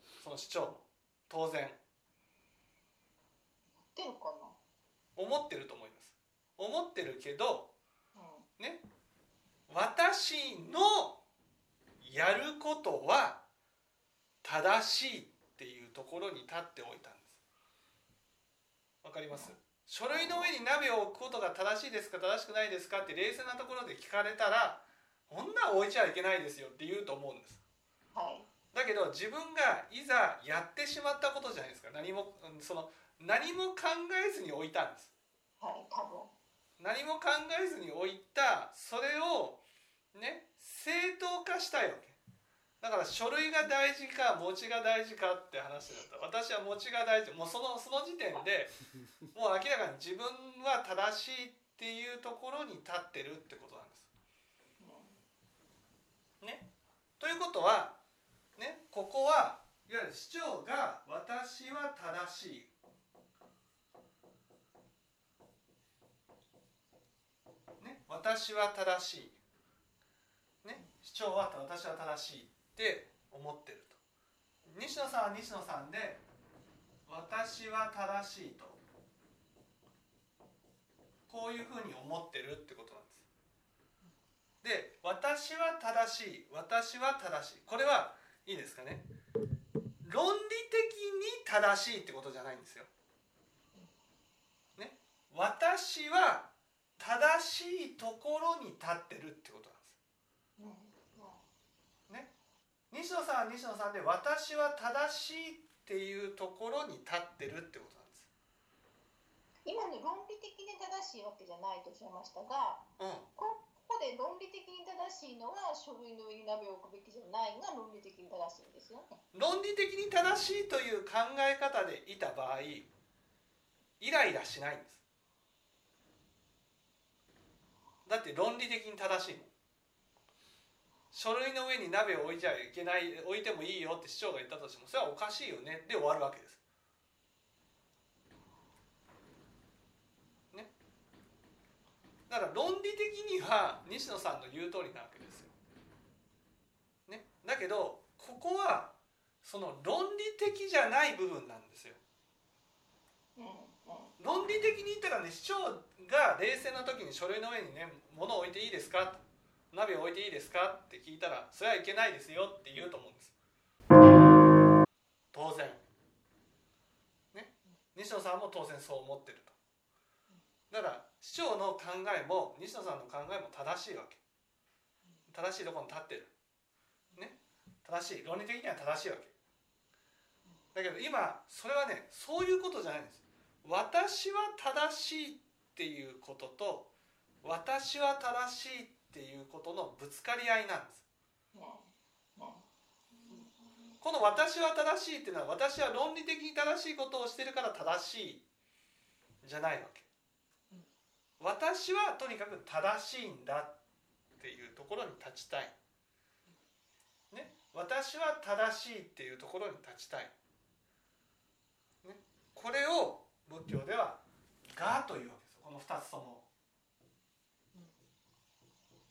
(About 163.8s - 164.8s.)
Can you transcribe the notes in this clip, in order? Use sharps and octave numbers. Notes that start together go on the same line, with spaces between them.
G#1